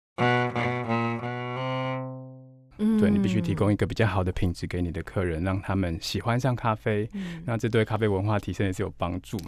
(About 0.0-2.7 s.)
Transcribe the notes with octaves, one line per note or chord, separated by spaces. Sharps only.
B2
B2
A#2
B2
C3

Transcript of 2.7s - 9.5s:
嗯对你必须提供一个比较好的品质给你的客人，让他们喜欢上咖啡。嗯那这对咖啡文化提升也是有帮助嘛？